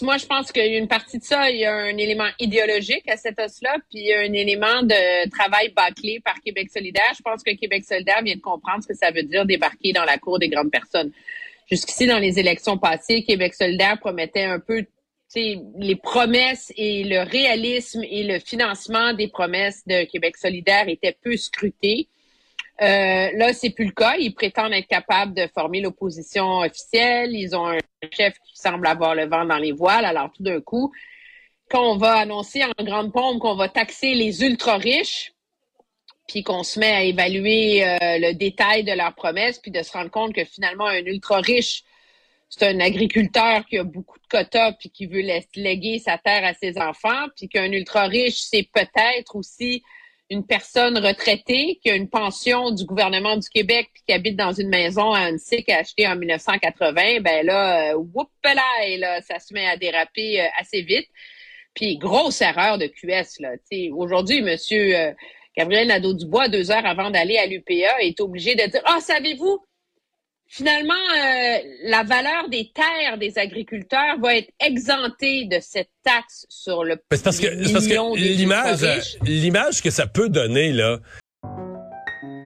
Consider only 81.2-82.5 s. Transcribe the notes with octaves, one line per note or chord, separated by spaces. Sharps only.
G1
F#3
E5
G5
A#6
C#3